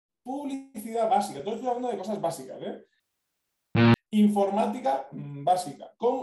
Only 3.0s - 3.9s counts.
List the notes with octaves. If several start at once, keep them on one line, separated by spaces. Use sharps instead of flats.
A#2